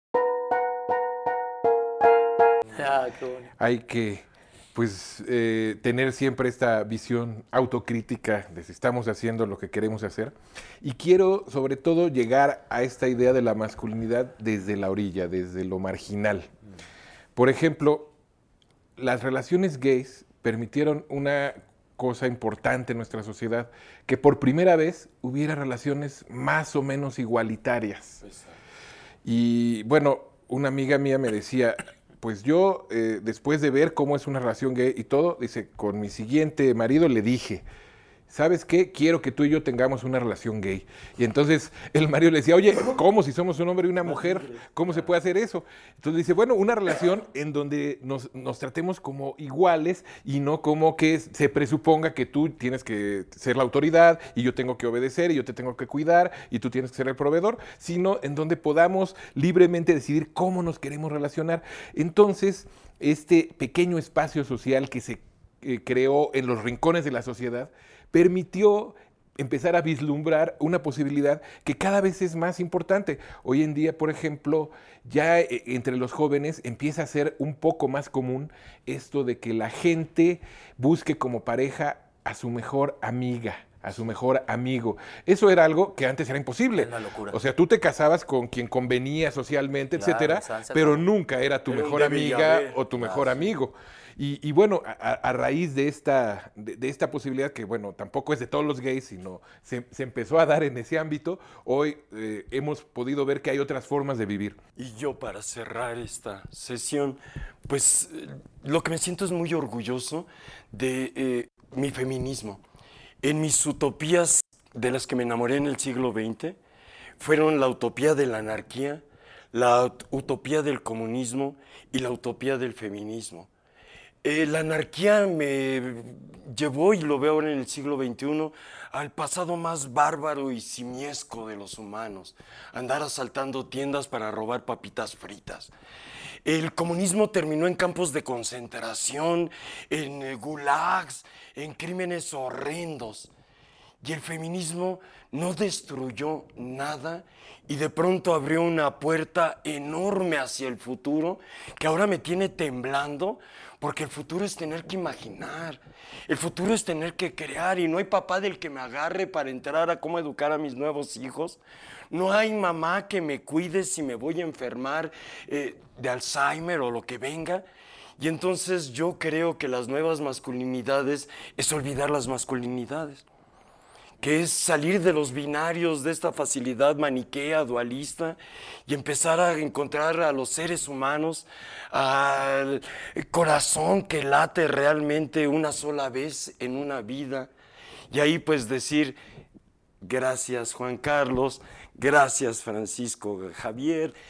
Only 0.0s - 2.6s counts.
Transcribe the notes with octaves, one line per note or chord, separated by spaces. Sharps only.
B4 F#5 A#5
B4 F#5 A#5
B4 F#5 A#5
B4 F#5 A#5
A#4 F5 G#5
A#4 F5 G#5
A#4 F5 G#5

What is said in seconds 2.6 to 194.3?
Ah, qué bonito. Hay que, pues, eh, tener siempre esta visión autocrítica de si estamos haciendo lo que queremos hacer. Y quiero, sobre todo, llegar a esta idea de la masculinidad desde la orilla, desde lo marginal. Por ejemplo, las relaciones gays permitieron una cosa importante en nuestra sociedad, que por primera vez hubiera relaciones más o menos igualitarias. Y bueno, una amiga mía me decía, pues yo, eh, después de ver cómo es una relación gay y todo, dice, con mi siguiente marido le dije, ¿sabes qué? Quiero que tú y yo tengamos una relación gay. Y entonces el marido le decía, oye, ¿cómo si somos un hombre y una mujer? ¿Cómo se puede hacer eso? Entonces dice, bueno, una relación en donde nos, nos tratemos como iguales y no como que se presuponga que tú tienes que ser la autoridad y yo tengo que obedecer y yo te tengo que cuidar y tú tienes que ser el proveedor, sino en donde podamos libremente decidir cómo nos queremos relacionar. Entonces, este pequeño espacio social que se eh, creó en los rincones de la sociedad, permitió empezar a vislumbrar una posibilidad que cada vez es más importante. Hoy en día, por ejemplo, ya eh, entre los jóvenes empieza a ser un poco más común esto de que la gente busque como pareja a su mejor amiga a su mejor amigo. Eso era algo que antes era imposible. Una locura. O sea, tú te casabas con quien convenía socialmente, Claro, etcétera, pero nunca era tu mejor amiga o tu mejor amigo. Y, bueno, a, raíz de esta, de, esta posibilidad, que bueno, tampoco es de todos los gays, sino se, empezó a dar en ese ámbito, hoy eh, hemos podido ver que hay otras formas de vivir. Y yo para cerrar esta sesión, pues eh, lo que me siento es muy orgulloso de eh, mi feminismo. En mis utopías de las que me enamoré en el siglo XX, fueron la utopía de la anarquía, la ut- utopía del comunismo y la utopía del feminismo. Eh, la anarquía me llevó, y lo veo ahora en el siglo XXI, al pasado más bárbaro y simiesco de los humanos. Andar asaltando tiendas para robar papitas fritas. El comunismo terminó en campos de concentración, en eh, gulags, en crímenes horrendos. Y el feminismo no destruyó nada y de pronto abrió una puerta enorme hacia el futuro que ahora me tiene temblando porque el futuro es tener que imaginar, el futuro es tener que crear. Y no hay papá del que me agarre para entrar a cómo educar a mis nuevos hijos, no hay mamá que me cuide si me voy a enfermar eh, de Alzheimer o lo que venga. Y entonces yo creo que las nuevas masculinidades es olvidar las masculinidades que es salir de los binarios de esta facilidad maniquea, dualista, y empezar a encontrar a los seres humanos, al corazón que late realmente una sola vez en una vida, y ahí pues decir, Gracias Juan Carlos, gracias Francisco Javier,